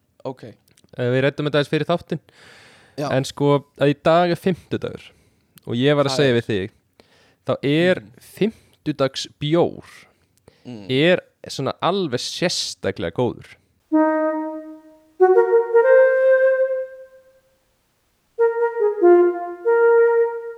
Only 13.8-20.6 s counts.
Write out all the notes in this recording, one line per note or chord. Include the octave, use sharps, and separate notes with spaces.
D#4
F#4
A#4
A#4
A#4
C5
A#4
A#4
G#4
F4
A#4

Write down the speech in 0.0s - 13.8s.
Ok, uh, Við rættum þetta aðeins fyrir þáttin já, En sko, að í dag er fimmtudagur Og ég var að Það segja er- við þig Þá er fimmtudags bjór. Mm. Er svona alveg sérstaklega góður.